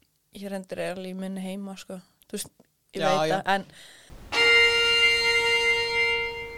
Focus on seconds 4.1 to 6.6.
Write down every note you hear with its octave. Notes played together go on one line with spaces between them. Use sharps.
A#4 C7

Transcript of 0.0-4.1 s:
ég rendur er alveg í minni heima, sko þú veist, ég Já, veit það, en